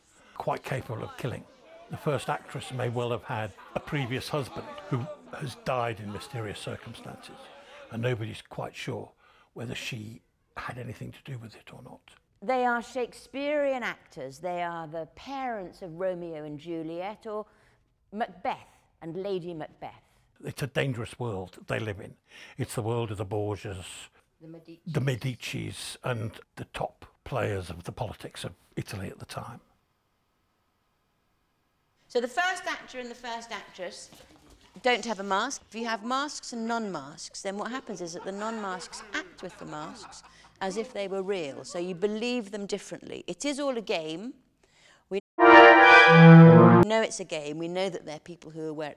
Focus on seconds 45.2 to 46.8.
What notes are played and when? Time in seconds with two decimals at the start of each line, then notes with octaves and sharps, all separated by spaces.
45.38 E4 F4 A#4 D5 G5 A#5
45.75 B4 G5 G#5 D6 G6 G#6
46.07 E3
46.44 A#2 F3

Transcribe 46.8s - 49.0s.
know it's a game. We know that they're people who are wear-